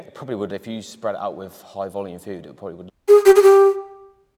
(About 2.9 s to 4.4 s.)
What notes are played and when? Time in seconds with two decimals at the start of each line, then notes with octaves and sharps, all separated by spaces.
3.08 G#4
3.25 G4
3.36 G#4
3.42 G4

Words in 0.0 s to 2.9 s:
It probably would, if you spread it out with high volume food, it probably would